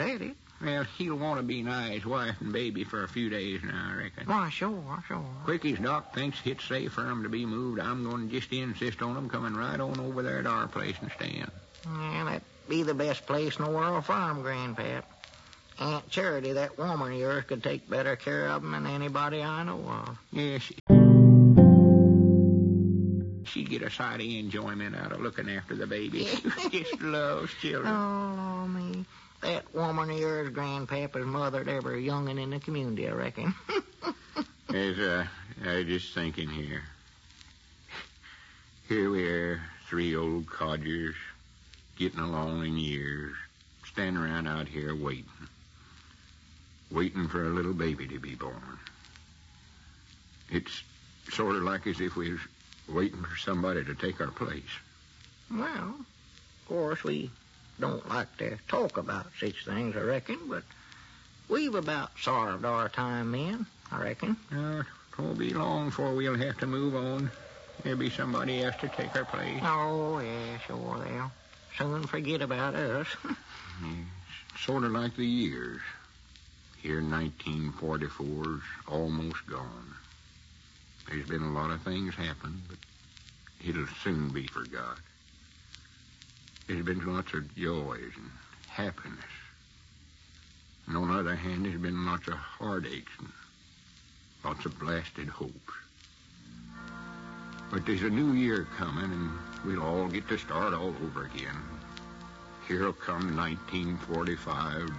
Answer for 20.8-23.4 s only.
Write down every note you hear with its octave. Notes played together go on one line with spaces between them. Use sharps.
B2 D3 G3
G2 F3 C4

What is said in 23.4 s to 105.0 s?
she'd get a sight of enjoyment out of looking after the baby. just loves children. Oh, me. That woman of yours, Grandpap, has mothered every youngin' in the community, I reckon. As uh, I was just thinking here. Here we are, three old codgers, getting along in years, standing around out here waiting. Waiting for a little baby to be born. It's sort of like as if we was waiting for somebody to take our place. well, of course, we don't like to talk about such things, I reckon, but we've about served our time then, I reckon. Uh, it won't be long before we'll have to move on. There'll be somebody else to take our place. Oh, yeah, sure, they'll soon forget about us. Sort of like the years. Here, 1944's almost gone. There's been a lot of things happen, but it'll soon be forgot. There's been lots of joys and happiness. And on the other hand, there's been lots of heartaches and lots of blasted hopes. But there's a new year coming, and we'll all get to start all over again. Here'll come 1945,